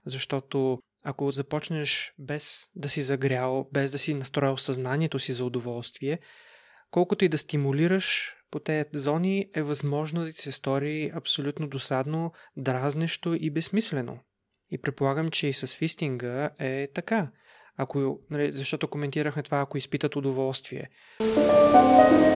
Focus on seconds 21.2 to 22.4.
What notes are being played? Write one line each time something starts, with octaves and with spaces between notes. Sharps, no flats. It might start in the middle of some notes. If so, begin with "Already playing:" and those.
Already playing: A3
D4
D5
C4 F#5
D#5
D#4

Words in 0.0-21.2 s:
Защото ако започнеш без да си загрял, без да си настроил съзнанието си за удоволствие, колкото и да стимулираш по тези зони, е възможно да ти се стори абсолютно досадно, дразнещо и безсмислено. И предполагам, че и с фистинга е така. Ако, нали, защото коментирахме това, ако изпитат удоволствие.